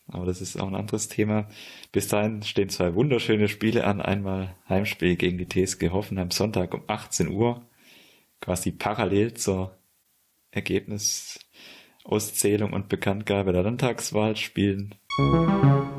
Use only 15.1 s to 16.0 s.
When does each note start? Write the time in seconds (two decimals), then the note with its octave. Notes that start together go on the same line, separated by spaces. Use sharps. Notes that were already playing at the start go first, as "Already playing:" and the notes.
Already playing: C#6
15.18 C#2
15.33 E3
15.48 G3
15.63 C#3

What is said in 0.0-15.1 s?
Aber das ist auch ein anderes Thema. Bis dahin stehen zwei wunderschöne Spiele an. Einmal Heimspiel gegen die TSG Hoffenheim Sonntag um 18 Uhr. Quasi parallel zur Ergebnisauszählung und Bekanntgabe der Landtagswahl spielen